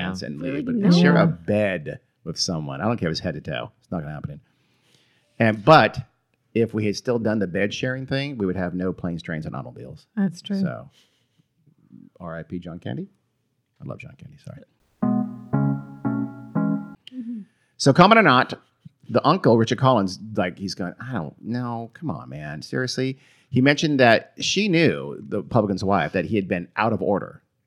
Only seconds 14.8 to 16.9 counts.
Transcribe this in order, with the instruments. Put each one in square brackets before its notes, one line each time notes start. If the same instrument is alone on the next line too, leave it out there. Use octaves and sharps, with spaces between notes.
[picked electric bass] B2 G#3 B3
C#3 G#3 C#4
B2 A3 C#4
E3 G#3 C#4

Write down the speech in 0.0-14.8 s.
pants and Really? leave, but No. share a bed with someone. I don't care if it's head to toe. It's not going to happen. And, but if we had still done the bed sharing thing, we would have no planes, trains, and automobiles. That's true. So, R.I.P. John Candy. I love John Candy. Sorry.